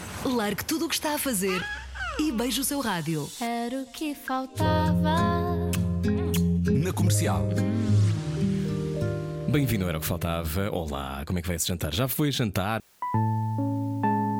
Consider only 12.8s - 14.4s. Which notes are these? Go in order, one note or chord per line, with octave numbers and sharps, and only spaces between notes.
B5
A2 A5
C#4
G#3 A5